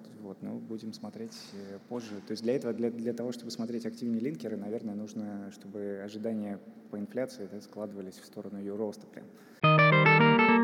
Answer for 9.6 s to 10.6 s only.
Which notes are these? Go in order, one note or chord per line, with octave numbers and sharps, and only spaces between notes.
D#3 D#5
D5
G3 C5
A4
A#3 A#4
A4
A#3